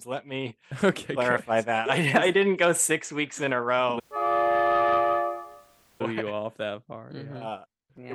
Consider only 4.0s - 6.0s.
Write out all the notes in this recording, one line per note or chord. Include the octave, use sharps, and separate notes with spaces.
F4 G#4 D5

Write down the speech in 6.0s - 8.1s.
blew you off that far. Mhm. Yeah. Uh, Yeah.